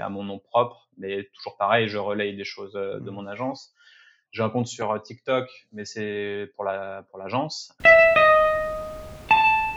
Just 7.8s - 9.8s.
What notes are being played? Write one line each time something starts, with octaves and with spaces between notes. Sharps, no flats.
E5
D#5
A5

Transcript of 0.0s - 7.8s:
à mon nom propre, mais toujours pareil, je relaye des choses de mmh. mon agence. J'ai un compte sur euh, TikTok, mais c'est pour la pour l'agence.